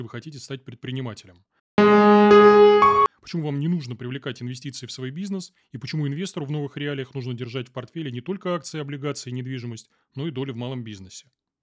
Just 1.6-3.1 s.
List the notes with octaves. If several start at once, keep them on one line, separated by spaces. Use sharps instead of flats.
G#3
G#4
C#6